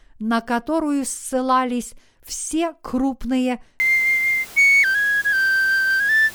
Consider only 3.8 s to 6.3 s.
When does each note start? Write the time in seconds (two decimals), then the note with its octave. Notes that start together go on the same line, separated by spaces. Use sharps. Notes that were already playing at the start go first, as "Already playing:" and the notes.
Already playing: C7
4.57 C#7
4.84 G6
4.95 G#6
5.25 G#6
5.33 G6
6.00 G#6
6.09 A6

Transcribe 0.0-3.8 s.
на которую ссылались все крупные